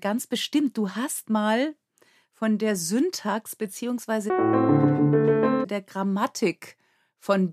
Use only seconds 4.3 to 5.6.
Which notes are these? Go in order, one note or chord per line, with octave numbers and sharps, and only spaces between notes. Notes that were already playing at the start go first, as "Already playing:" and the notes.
Already playing: F#4
A2
C4
D3
D3
D3
A3
A3
C4